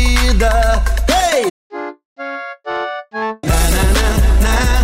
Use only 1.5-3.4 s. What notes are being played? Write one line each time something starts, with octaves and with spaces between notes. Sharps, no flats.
D4 F4 G#4
C#4 C#5 F5
F4 A4 D5 F#5
A3 G#5
A5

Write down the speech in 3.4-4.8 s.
Na, na, na,